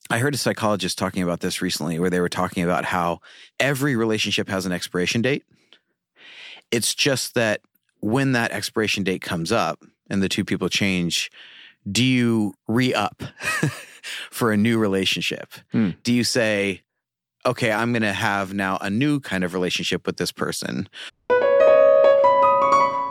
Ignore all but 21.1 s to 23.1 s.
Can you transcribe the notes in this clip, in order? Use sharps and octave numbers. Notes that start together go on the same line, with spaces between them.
B4
C#5
D#5
C#5
C#5
B5
D#6
C#6
C#6
B5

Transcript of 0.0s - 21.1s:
I heard a psychologist talking about this recently where they were talking about how every relationship has an expiration date. It's just that when that expiration date comes up and the two people change, do you re up for a new relationship? Hmm. Do you say, okay, I'm going to have now a new kind of relationship with this person?